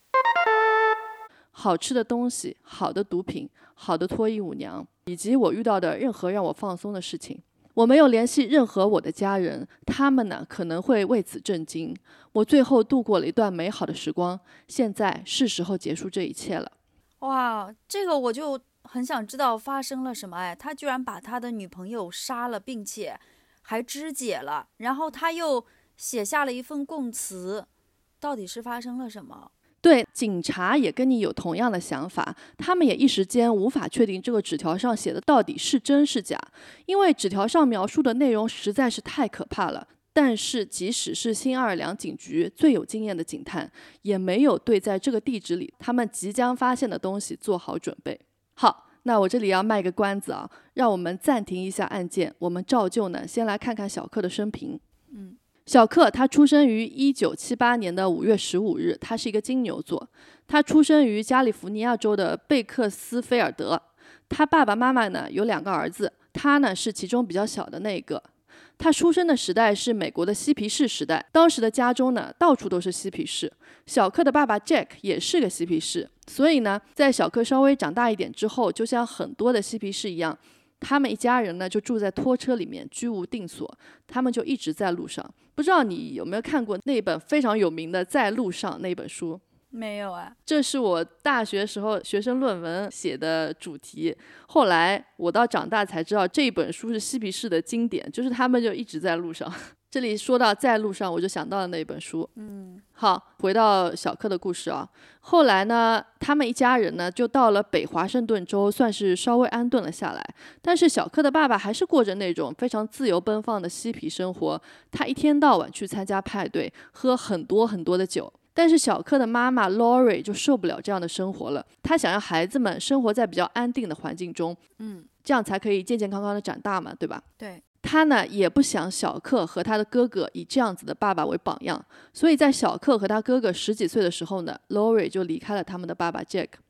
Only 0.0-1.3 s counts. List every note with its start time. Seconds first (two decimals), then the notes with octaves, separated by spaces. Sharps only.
0.14 C5
0.25 A#5
0.36 F5
0.46 A4